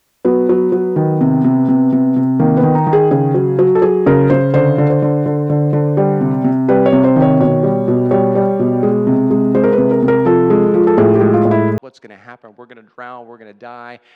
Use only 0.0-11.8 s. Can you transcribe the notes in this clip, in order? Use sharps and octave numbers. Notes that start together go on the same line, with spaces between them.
F#3 B3
F#3
F#3
D#3
C3
C3
C3
C3
C3
D#3 A#3
B3
D#3
D#4
D#3
G#4
C#3 G#4
F#3
F#3
A4
F#3 G#4
C#3 A#4
C#3 C5
D3 C5
D3
C5
D3
D3
D3
D3
G3
C3
C3
G3 B4
C#5
C3
C5
D#3
C#5
B2 C#5
G3
B2
G3 C#5
G3
B2
G#3
C3
G#3
G#3 C5
A#4
B4
C3
A#4
C3
A#4
F3 A4
G#3
F3
A4
A2 G#4
G4
G#3
F4
A2
E4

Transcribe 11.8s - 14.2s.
What's going to happen? We're going to drown, we're going to die.